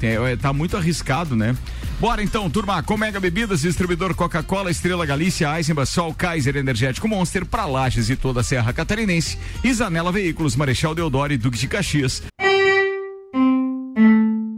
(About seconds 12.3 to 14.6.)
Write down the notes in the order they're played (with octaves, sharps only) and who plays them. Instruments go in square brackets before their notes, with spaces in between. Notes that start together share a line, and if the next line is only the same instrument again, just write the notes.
[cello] G4
C4
A3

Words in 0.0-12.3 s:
Tem, é, tá muito arriscado, né? Bora então, turma. Comega Bebidas, distribuidor Coca-Cola, Estrela Galícia, Eisenbach, Sol, Kaiser Energético Monster, pra Lages e toda a Serra Catarinense. E Zanela Veículos, Marechal Deodoro e Duque de Caxias.